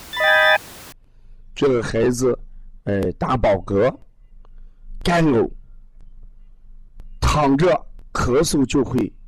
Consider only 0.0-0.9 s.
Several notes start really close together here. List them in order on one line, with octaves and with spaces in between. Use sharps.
A6 B5 D#5 G5 G#5